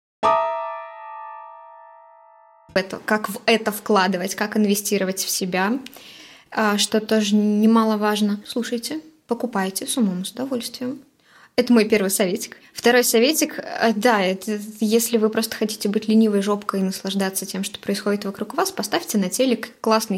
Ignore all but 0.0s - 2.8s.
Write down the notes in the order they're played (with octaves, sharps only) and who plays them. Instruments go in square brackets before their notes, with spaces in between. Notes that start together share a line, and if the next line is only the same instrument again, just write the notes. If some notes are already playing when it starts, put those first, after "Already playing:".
[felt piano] E5 A5 A#5 D6 D#6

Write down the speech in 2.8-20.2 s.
это, как в это вкладывать, как инвестировать в себя, А, что тоже немаловажно. Слушайте, покупайте с умом, с удовольствием. Это мой первый советик. Второй советик, э, да, это если вы просто хотите быть ленивой жопкой и наслаждаться тем, что происходит вокруг вас, поставьте на телек классный